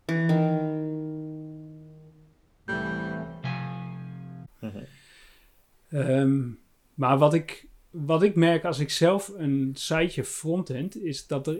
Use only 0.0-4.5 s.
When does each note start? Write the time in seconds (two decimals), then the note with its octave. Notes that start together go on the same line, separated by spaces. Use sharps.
0.09 E3
0.29 D#3
2.68 C2 A2 E3 G3 G6
3.44 C3 F3 G#5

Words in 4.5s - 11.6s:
Mhm. Ehm, maar wat ik, wat ik merk als ik zelf een siteje frontend, is dat er